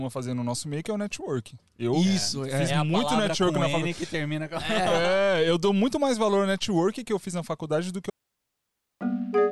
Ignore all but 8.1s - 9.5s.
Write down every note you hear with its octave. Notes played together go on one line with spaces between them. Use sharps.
G3 A#3 B3
G#4 D5 F#5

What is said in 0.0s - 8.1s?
fazer no nosso meio, que é o network. Eu Isso, é. fiz É muito network na faculdade. que termina com... É, eu dou muito mais valor ao network que eu fiz na faculdade do que